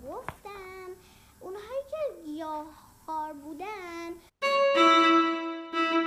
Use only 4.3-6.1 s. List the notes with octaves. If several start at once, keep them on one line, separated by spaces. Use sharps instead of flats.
C#5
E4
E4